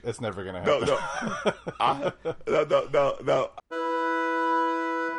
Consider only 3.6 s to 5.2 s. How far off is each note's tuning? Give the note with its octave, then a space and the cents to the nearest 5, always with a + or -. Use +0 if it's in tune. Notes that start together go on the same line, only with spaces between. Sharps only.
E4 +0 B4 +0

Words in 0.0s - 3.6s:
It's never gonna No, happen. no, I, no, no, no, no.